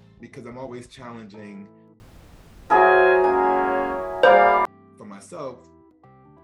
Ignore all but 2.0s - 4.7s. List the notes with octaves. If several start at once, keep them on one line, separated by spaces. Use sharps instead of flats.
F#3 E4 G#4 A#4 C5 F5 G#5
G#3 A#3 C#4 G#5
G3 A#3 G#4 C5 D5 F5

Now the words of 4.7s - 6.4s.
for myself